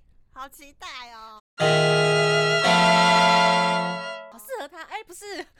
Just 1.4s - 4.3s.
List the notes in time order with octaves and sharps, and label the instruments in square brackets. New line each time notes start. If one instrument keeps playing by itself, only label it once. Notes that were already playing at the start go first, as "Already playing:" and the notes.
[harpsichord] A#2 D#3 [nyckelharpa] G#4 [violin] E5 F6
[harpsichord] F3 B3 [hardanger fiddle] A3 F5 [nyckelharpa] C#5 B5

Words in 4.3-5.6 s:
好适合他，哎，不是，